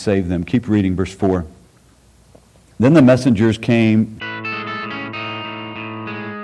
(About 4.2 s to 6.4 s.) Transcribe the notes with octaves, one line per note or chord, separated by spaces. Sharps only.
A2 B4
A4
G#3
A4
A2
C#4
A2 D#4
A2
A2
G#3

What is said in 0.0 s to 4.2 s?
save them. Keep reading, verse 4. Then the messengers came